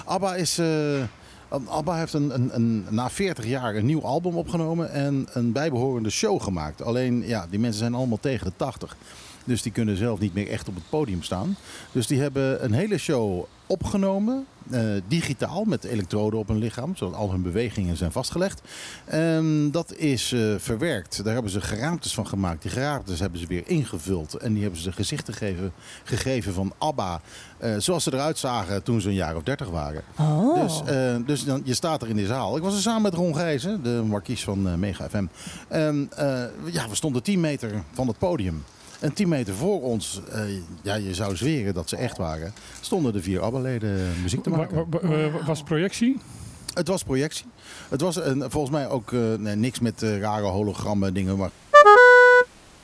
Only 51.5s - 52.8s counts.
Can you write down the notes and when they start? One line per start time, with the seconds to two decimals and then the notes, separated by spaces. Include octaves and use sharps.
51.74 D5
51.85 G#4
51.96 B4